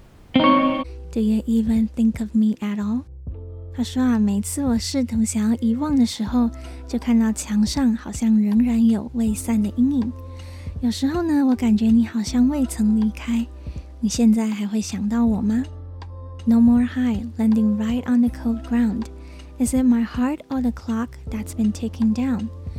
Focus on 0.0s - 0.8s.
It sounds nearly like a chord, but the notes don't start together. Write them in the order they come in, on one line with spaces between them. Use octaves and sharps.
C4 D#4 C#5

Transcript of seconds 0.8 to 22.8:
Do you even think of me at all? 他说啊，每次我试图想要遗忘的时候，就看到墙上好像仍然有未散的阴影。有时候呢，我感觉你好像未曾离开。你现在还会想到我吗？No more high landing right on the cold ground. Is it my heart or the clock that's been ticking down?